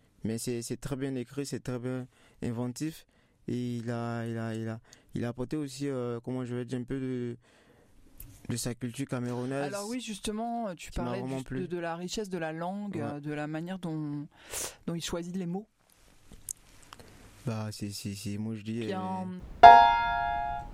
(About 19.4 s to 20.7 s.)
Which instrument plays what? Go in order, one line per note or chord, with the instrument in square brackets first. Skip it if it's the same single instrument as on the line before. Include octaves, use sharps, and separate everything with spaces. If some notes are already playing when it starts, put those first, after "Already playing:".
[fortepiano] F5 G#5 A#5